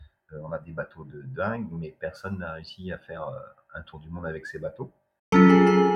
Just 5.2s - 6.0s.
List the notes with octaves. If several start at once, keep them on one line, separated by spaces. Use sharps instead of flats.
F#3 C#4 F4 A4 A5
G#4 G#5
G#4 G#5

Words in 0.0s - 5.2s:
on a des bateaux de dingue, mais personne n'a réussi à faire euh, un tour du monde avec ces bateaux.